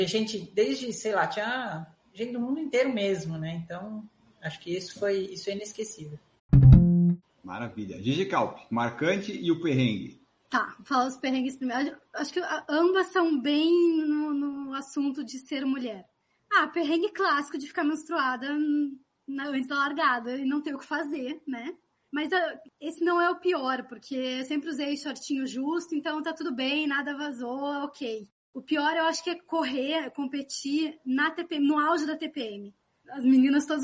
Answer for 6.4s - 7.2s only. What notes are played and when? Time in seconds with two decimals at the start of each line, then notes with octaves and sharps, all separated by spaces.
6.53 C#3
6.63 C3
6.72 F3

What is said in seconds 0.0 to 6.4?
gente desde, sei lá, tinha gente do mundo inteiro mesmo, né? Então, acho que isso foi, isso é inesquecível.